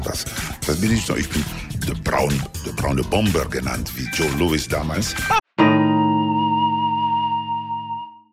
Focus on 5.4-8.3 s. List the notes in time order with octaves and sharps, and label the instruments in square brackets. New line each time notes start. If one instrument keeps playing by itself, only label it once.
[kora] A2 D#3 D#5 [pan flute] A#5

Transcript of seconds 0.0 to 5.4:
Das, das bin ich noch. Ich bin der, Braun, der braune Bomber genannt, wie Joe Louis damals.